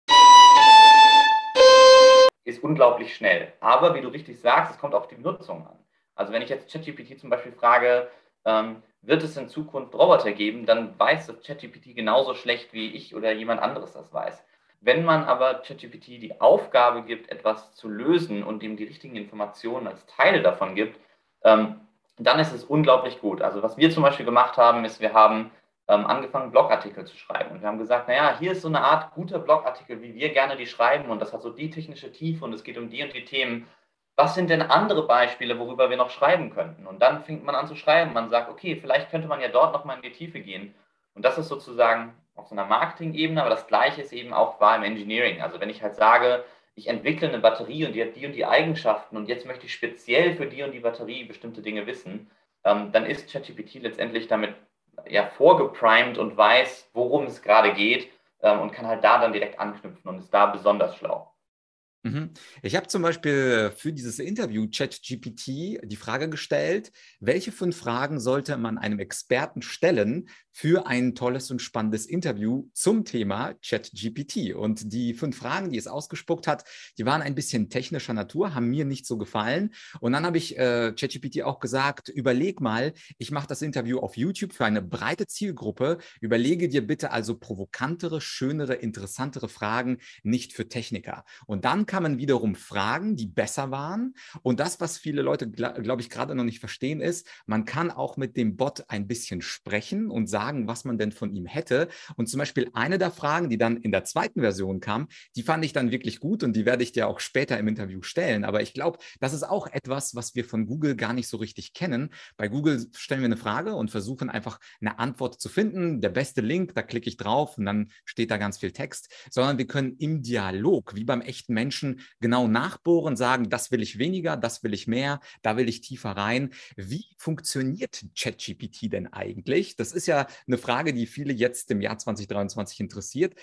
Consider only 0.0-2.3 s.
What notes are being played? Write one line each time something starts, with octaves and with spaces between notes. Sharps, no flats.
B5
A5
C5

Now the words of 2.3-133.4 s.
ist unglaublich schnell. Aber wie du richtig sagst, es kommt auf die Nutzung an. Also wenn ich jetzt ChatGPT zum Beispiel frage, ähm, wird es in Zukunft Roboter geben, dann weiß das ChatGPT genauso schlecht, wie ich oder jemand anderes das weiß. Wenn man aber ChatGPT die Aufgabe gibt, etwas zu lösen und ihm die richtigen Informationen als Teile davon gibt, ähm, dann ist es unglaublich gut. Also was wir zum Beispiel gemacht haben, ist, wir haben ähm, angefangen, Blogartikel zu schreiben. Und wir haben gesagt, naja, hier ist so eine Art guter Blogartikel, wie wir gerne die schreiben und das hat so die technische Tiefe und es geht um die und die Themen. Was sind denn andere Beispiele, worüber wir noch schreiben könnten? Und dann fängt man an zu schreiben. Man sagt, okay, vielleicht könnte man ja dort nochmal in die Tiefe gehen. Und das ist sozusagen auf so einer Marketing-Ebene, aber das Gleiche ist eben auch wahr im Engineering. Also wenn ich halt sage, ich entwickle eine Batterie und die hat die und die Eigenschaften und jetzt möchte ich speziell für die und die Batterie bestimmte Dinge wissen, ähm, dann ist ChatGPT letztendlich damit ja vorgeprimed und weiß, worum es gerade geht ähm, und kann halt da dann direkt anknüpfen und ist da besonders schlau. Mhm. Ich habe zum Beispiel für dieses Interview ChatGPT die Frage gestellt, welche fünf Fragen sollte man einem Experten stellen für ein tolles und spannendes Interview zum Thema ChatGPT? Und die fünf Fragen, die es ausgespuckt hat, die waren ein bisschen technischer Natur, haben mir nicht so gefallen. Und dann habe ich äh, ChatGPT auch gesagt, überleg mal, ich mache das Interview auf YouTube für eine breite Zielgruppe. Überlege dir bitte also provokantere, schönere, interessantere Fragen, nicht für Techniker. Und dann kann man wiederum Fragen, die besser waren. Und das, was viele Leute, glaube ich, gerade noch nicht verstehen, ist, man kann auch mit dem Bot ein bisschen sprechen und sagen, was man denn von ihm hätte. Und zum Beispiel eine der Fragen, die dann in der zweiten Version kam, die fand ich dann wirklich gut und die werde ich dir auch später im Interview stellen. Aber ich glaube, das ist auch etwas, was wir von Google gar nicht so richtig kennen. Bei Google stellen wir eine Frage und versuchen einfach eine Antwort zu finden. Der beste Link, da klicke ich drauf und dann steht da ganz viel Text, sondern wir können im Dialog, wie beim echten Menschen, Menschen genau nachbohren, sagen, das will ich weniger, das will ich mehr, da will ich tiefer rein. Wie funktioniert ChatGPT denn eigentlich? Das ist ja eine Frage, die viele jetzt im Jahr 2023 interessiert.